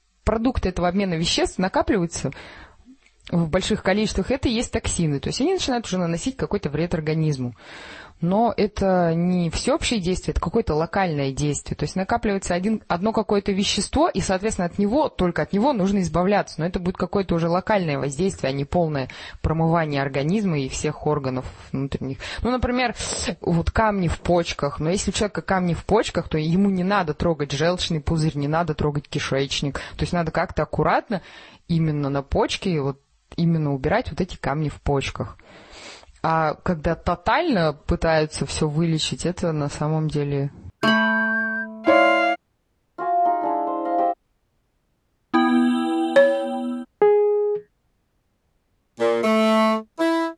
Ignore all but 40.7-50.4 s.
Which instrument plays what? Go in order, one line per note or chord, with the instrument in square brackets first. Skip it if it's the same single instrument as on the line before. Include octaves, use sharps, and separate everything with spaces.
[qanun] A3 B5 [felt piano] C#6 [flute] G6
[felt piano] E4 C#5 D5 [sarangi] F5 [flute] C6
[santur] F4 F#4 G#5 D6
D#4 F4 G#4
G#3 D4 E4
C5
D#5 F5
G4 C5 D#5 E6
[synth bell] B3 E4 G5
[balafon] C#5
[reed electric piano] G#4
[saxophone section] A#2
A3
E4